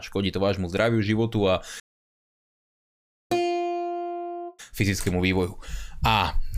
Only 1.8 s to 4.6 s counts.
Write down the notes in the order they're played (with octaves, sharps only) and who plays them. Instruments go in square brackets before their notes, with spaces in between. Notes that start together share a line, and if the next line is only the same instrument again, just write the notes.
[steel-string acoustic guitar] F4